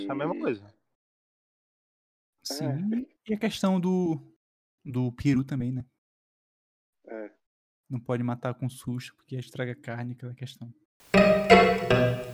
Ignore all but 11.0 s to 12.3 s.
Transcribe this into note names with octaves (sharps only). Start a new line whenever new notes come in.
G3 D#5
F#4 A4 B4 F5
B2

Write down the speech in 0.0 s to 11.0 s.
acho a mesma coisa. Sim, é. e a questão do, do peru também, né? É. Não pode matar com susto, porque estraga a carne, aquela questão.